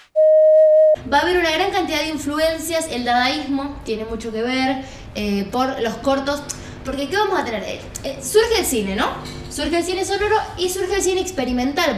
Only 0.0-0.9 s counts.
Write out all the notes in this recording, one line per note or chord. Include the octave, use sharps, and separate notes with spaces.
D#5